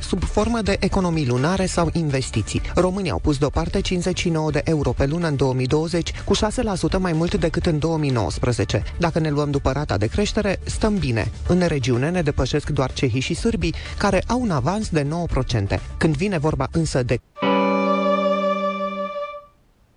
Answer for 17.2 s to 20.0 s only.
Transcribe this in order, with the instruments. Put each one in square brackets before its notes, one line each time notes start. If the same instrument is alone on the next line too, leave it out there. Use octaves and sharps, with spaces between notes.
[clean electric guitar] G3 C#4 B4 [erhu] D5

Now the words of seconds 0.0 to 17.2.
sub formă de economii lunare sau investiții. Românii au pus deoparte 59 de euro pe lună în 2020, cu 6% mai mult decât în 2019. Dacă ne luăm după rata de creștere, stăm bine. În regiune ne depășesc doar cehii și sârbii, care au un avans de 9%. Când vine vorba însă de